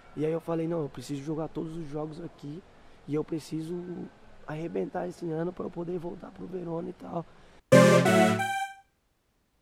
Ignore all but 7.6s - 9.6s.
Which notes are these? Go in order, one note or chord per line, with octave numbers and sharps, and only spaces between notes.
C3 F3 G#3 C5 D5
A2 F#3 E5 F#5
G5